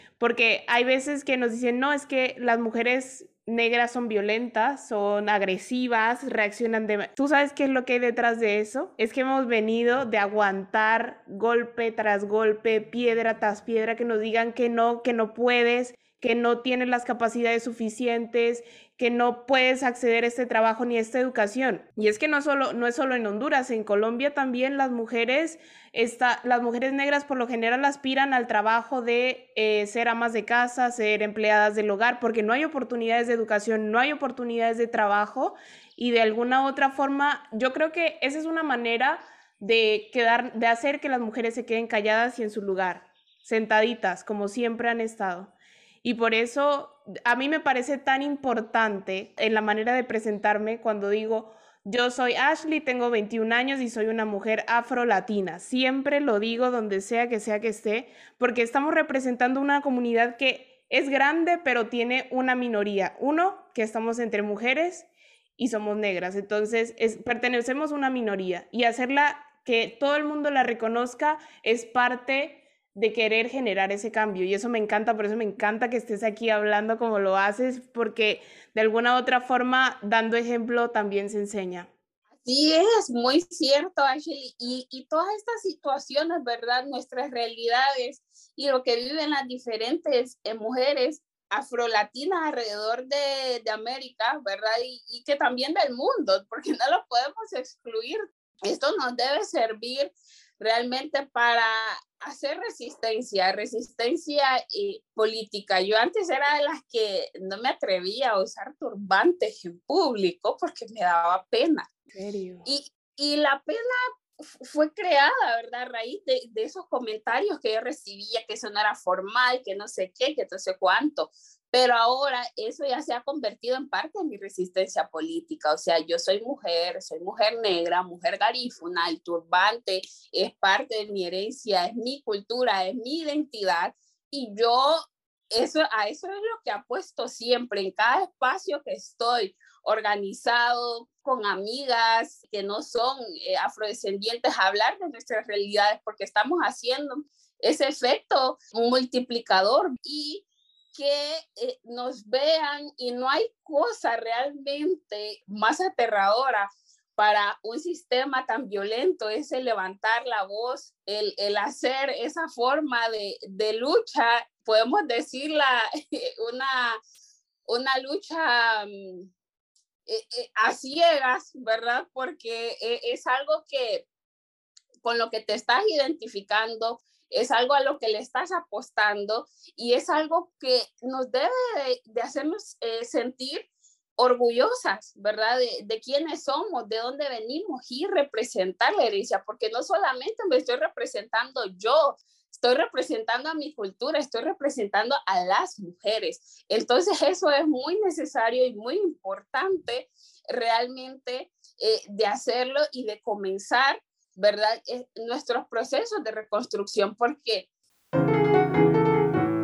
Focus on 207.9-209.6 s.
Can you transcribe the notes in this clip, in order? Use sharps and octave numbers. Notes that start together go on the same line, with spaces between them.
E2 C#3 E3 C5
A4
G#4
G#4
F#4
F#4
E2 C#3 E3 G#4
A4
A4
G#4
A2 E3 F#4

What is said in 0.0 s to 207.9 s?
Porque hay veces que nos dicen, no, es que las mujeres negras son violentas, son agresivas, reaccionan de... ¿Tú sabes qué es lo que hay detrás de eso? Es que hemos venido de aguantar golpe tras golpe, piedra tras piedra, que nos digan que no, que no puedes, que no tienes las capacidades suficientes, que no puedes acceder a este trabajo ni a esta educación. Y es que no, solo, no es solo en Honduras, en Colombia también las mujeres, está, las mujeres negras por lo general aspiran al trabajo de eh, ser amas de casa, ser empleadas del hogar, porque no hay oportunidades de educación, no hay oportunidades de trabajo y de alguna otra forma, yo creo que esa es una manera de, quedar, de hacer que las mujeres se queden calladas y en su lugar, sentaditas, como siempre han estado. Y por eso a mí me parece tan importante en la manera de presentarme cuando digo, yo soy Ashley, tengo 21 años y soy una mujer afro-latina. Siempre lo digo donde sea que sea que esté, porque estamos representando una comunidad que es grande, pero tiene una minoría. Uno, que estamos entre mujeres y somos negras. Entonces, pertenecemos a una minoría y hacerla que todo el mundo la reconozca es parte de querer generar ese cambio. Y eso me encanta, por eso me encanta que estés aquí hablando como lo haces, porque de alguna otra forma, dando ejemplo, también se enseña. Sí, es muy cierto, Ashley. Y, y todas estas situaciones, ¿verdad? Nuestras realidades y lo que viven las diferentes eh, mujeres afrolatinas alrededor de, de América, ¿verdad? Y, y, que también del mundo, porque no lo podemos excluir. Esto nos debe servir realmente para hacer resistencia, resistencia y política. Yo antes era de las que no me atrevía a usar turbantes en público porque me daba pena. ¿En serio? Y, y la pena fue creada, ¿verdad? A raíz de, de, esos comentarios que yo recibía, que eso no era formal, que no sé qué, que no sé cuánto. Pero ahora eso ya se ha convertido en parte de mi resistencia política. O sea, yo soy mujer, soy mujer negra, mujer garífuna, el turbante es parte de mi herencia, es mi cultura, es mi identidad. Y yo eso, a eso es lo que apuesto siempre, en cada espacio que estoy organizado con amigas que no son eh, afrodescendientes, a hablar de nuestras realidades, porque estamos haciendo ese efecto multiplicador y que eh, nos vean y no hay cosa realmente más aterradora para un sistema tan violento, es el levantar la voz, el, el hacer esa forma de, de lucha podemos decirla una, una lucha mm, eh, eh, a ciegas, ¿verdad? Porque es algo que con lo que te estás identificando, es algo a lo que le estás apostando y es algo que nos debe de, hacernos sentir orgullosas, ¿verdad? De, de, quiénes somos, de dónde venimos y representar la herencia, porque no solamente me estoy representando yo, estoy representando a mi cultura, estoy representando a las mujeres. Entonces eso es muy necesario y muy importante realmente eh, de hacerlo y de comenzar, ¿verdad? Eh, nuestros procesos de reconstrucción, porque